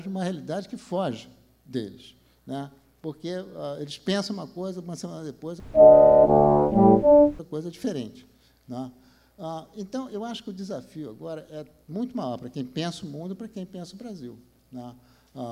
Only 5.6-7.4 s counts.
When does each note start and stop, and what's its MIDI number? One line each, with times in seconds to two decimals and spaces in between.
5.76 6.24 38
5.76 6.24 50
5.76 6.24 75
6.27 6.65 38
6.73 6.94 45
6.73 6.94 55
7.03 7.24 62